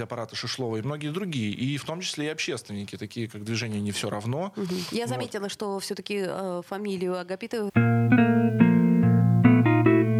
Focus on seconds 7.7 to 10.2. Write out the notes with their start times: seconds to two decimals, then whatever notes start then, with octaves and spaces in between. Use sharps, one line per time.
7.76 A#2 A#3
8.12 B3
8.18 A3 A#3
8.60 F3 A#3
9.03 A#2
9.44 A#2 A3 B3
9.66 D#4 F4
9.86 A3 E4 F#4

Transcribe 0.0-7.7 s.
аппарата Шишлова и многие другие. И в том числе и общественники, такие как движение «Не все равно». Я Вот. заметила, что все-таки фамилию Агапитовой